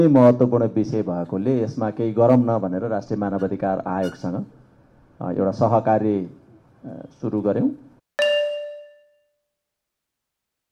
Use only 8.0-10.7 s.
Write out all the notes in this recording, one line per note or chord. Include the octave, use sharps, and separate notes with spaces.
D5 F7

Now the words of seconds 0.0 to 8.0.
नै महत्त्वपूर्ण विषय भएकोले यसमा केही गरौँ न भनेर राष्ट्रिय मानवाधिकार आयोगसँग एउटा सहकार्य सुरु गऱ्यौँ।